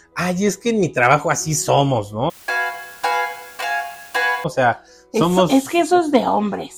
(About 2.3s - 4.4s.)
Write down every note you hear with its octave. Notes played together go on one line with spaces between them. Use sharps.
F#4 B4 F5 G#5
F#4 B4 F5 G#5
F#4 B4 F5 G#5
F#4 B4 F5 G#5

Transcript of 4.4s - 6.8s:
O sea, somos... Es, que eso es de hombres.